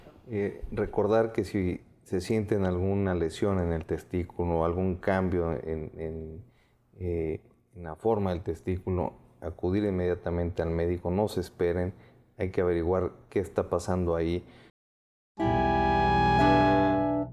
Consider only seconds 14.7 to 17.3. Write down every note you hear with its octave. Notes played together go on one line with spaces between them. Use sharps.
B1 E2 G3 E4 G#5
G2 D4 B4 E5